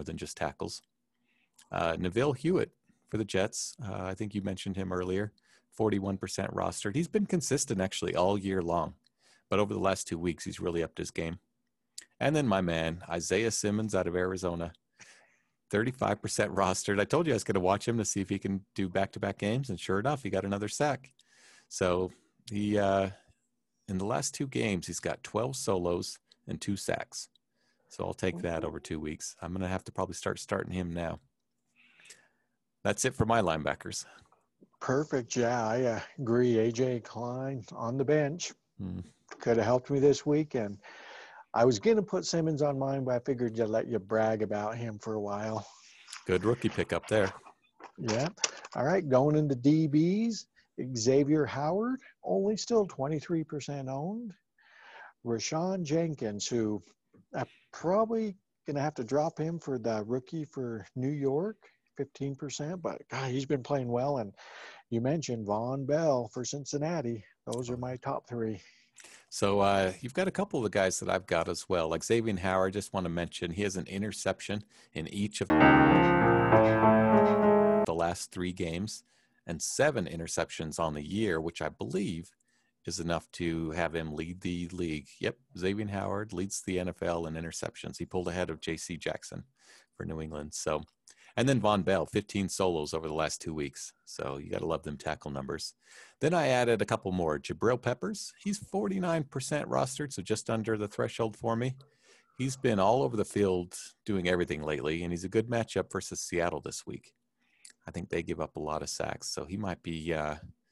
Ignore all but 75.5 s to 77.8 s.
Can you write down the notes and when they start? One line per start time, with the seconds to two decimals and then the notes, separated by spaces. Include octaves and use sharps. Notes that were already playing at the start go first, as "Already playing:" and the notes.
Already playing: D#2 D#3 A#3
75.60 C#2
75.91 F3
76.21 A#2
76.52 A2
76.83 A3
77.12 G#3
77.43 G#3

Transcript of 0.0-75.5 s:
than just tackles. Uh, Neville Hewitt for the Jets. Uh, I think you mentioned him earlier. 41% rostered. He's been consistent actually all year long, but over the last two weeks, he's really upped his game. And then my man, Isaiah Simmons out of Arizona, 35% rostered. I told you I was going to watch him to see if he can do back to back games, and sure enough, he got another sack. So he, uh, in the last two games, he's got 12 solos and two sacks. So I'll take that over two weeks. I'm going to have to probably start starting him now. That's it for my linebackers. Perfect. Yeah, I uh, agree. AJ Klein on the bench mm. could have helped me this week. I was going to put Simmons on mine, but I figured I'd let you brag about him for a while. Good rookie pickup there. Yeah. All right. Going into DBs, Xavier Howard, only still 23% owned. Rayshawn Jenkins, who I'm probably going to have to drop him for the rookie for New York, 15%. But God, he's been playing well. And you mentioned Vonn Bell for Cincinnati. Those are my top three. So uh, you've got a couple of the guys that I've got as well. Like Xavier Howard, I just want to mention he has an interception in each of